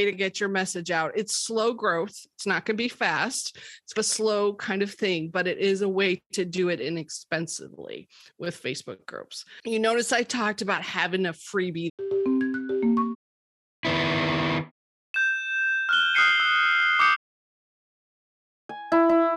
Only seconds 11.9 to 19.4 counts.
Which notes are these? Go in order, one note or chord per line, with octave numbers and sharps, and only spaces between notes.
G4
G4
C4
G#6
F#6
G4
A#3
C#6
D#3 B3 E4
G6 E7
F6 F#6 G7
D#6 F6 F#6 C7 C#7 D#7
E6
D6 D#6 G6 C#7
G#5
E4
E4